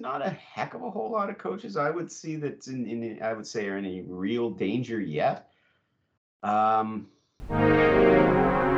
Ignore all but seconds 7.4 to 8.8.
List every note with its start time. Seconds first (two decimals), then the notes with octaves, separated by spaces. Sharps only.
7.49 G#2 D#3 A#3 D#4
7.84 C3 D#3 F#3 A#3
8.21 C#3 F#3 C4